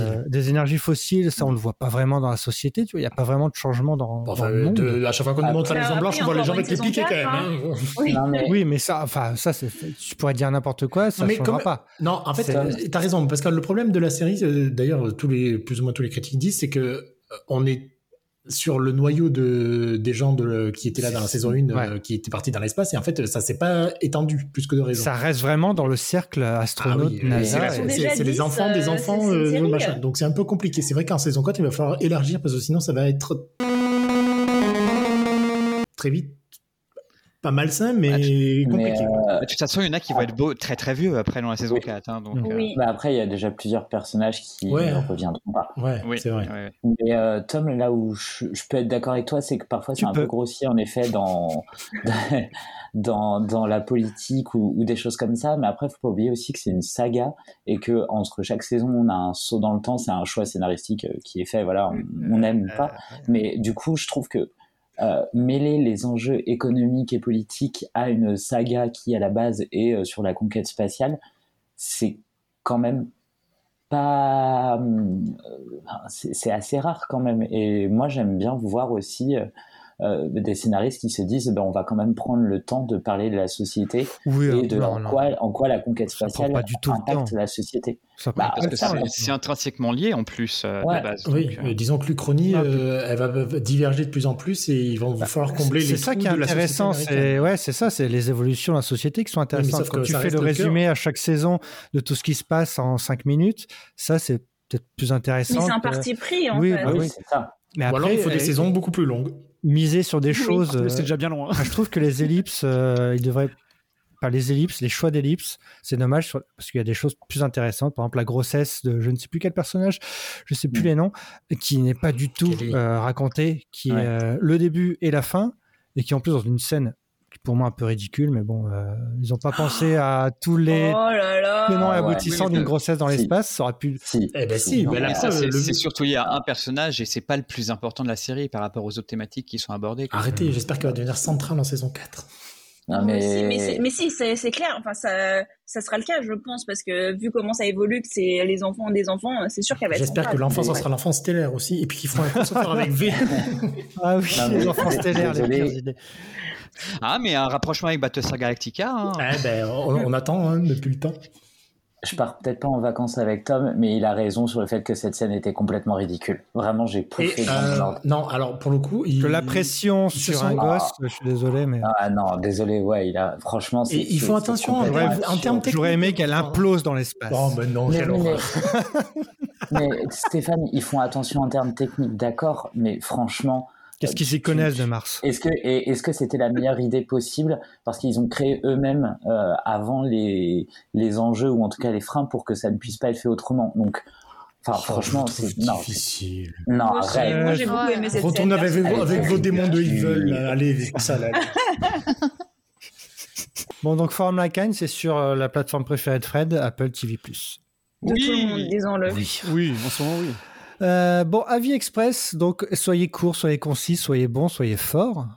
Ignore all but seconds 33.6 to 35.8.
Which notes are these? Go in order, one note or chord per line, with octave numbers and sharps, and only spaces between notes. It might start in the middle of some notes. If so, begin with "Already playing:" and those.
Already playing: B3
B3
B3
G#3
G#3
A#3
B3
A#3
A#3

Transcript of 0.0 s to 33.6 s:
euh, des énergies fossiles, ça on le voit pas vraiment dans la société, tu vois, il y a pas vraiment de changement dans, dans Enfin, le monde. de- à chaque fois qu'on nous Ah, montre la bah, Maison Blanche, on voit les gens avec les piquets quand même. hein. Oui. Non, mais- Oui, mais ça, enfin, ça, c'est, tu pourrais dire n'importe quoi, ça Non, mais changera comme- pas. Non, en fait, euh, t'as raison, parce que le problème de la série, euh, d'ailleurs, tous les, plus ou moins tous les critiques disent, c'est que euh, on est sur le noyau de, des gens de, qui étaient là dans la saison 1, euh, qui étaient partis dans l'espace, et en fait, ça s'est pas étendu, plus que de raison. Ça reste vraiment dans le cercle astronaute Ah oui, NASA. c'est- les 10, enfants des euh, enfants, euh, machin. Donc c'est un peu compliqué. C'est vrai qu'en saison 4, il va falloir élargir parce que sinon ça va être